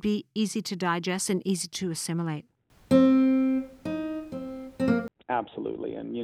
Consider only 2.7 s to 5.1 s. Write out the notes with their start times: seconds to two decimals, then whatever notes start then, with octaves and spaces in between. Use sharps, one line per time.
2.91 C4
3.85 D#4
4.32 C4
4.80 C4
4.88 A#3